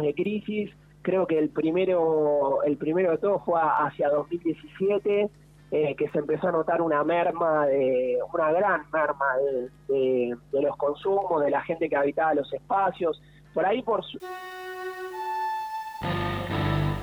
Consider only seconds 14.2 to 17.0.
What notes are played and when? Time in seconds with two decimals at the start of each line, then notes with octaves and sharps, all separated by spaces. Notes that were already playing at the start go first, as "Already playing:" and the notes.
14.21 F#4
15.12 A5
16.02 G1 B2 F3
16.50 G1 B2 D3 E4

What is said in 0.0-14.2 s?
de crisis, creo que el primero, el primero de todo fue hacia 2017, que se empezó a notar una merma, de, una gran merma de los consumos, de la gente que habitaba los espacios, por ahí por